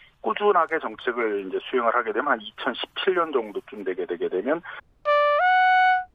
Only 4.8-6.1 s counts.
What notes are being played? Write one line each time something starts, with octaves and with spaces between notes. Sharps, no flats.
D5
F#5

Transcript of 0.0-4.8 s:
꾸준하게 정책을 이제 수행을 하게 되면 한 2017년 정도쯤 되게 되게 되면